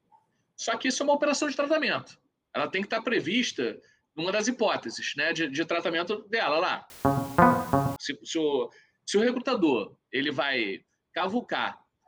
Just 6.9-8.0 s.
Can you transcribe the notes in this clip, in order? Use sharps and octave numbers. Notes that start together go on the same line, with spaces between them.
C#3
F3 B3
C#3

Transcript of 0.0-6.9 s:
Só que isso é uma operação de tratamento. Ela tem que estar prevista numa das hipóteses, né, de, de tratamento dela lá.